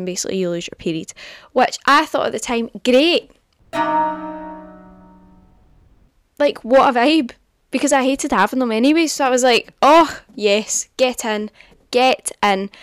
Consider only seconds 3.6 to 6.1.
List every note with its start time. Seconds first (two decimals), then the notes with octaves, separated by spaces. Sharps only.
3.73 F#3 D4 D#4 D#5 E5